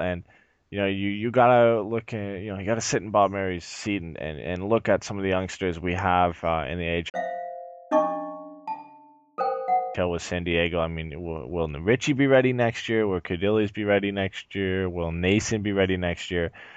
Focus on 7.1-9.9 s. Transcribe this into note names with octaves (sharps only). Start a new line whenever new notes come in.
C5 E5 F5
C#4 D4 D#5 A5 C#6
A5
A4 A#4 C5 G5
F#5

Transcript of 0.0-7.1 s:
And you know, you, you gotta look at you know you gotta sit in Bob Murray's seat and, and, and look at some of the youngsters we have uh, in the